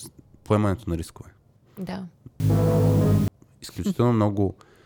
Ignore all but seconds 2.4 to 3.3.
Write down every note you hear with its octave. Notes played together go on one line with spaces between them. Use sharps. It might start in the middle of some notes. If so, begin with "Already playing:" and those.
Already playing: G#1
E3 A3
A3
G#1
G#3
G2
G#3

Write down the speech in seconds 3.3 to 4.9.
Изключително много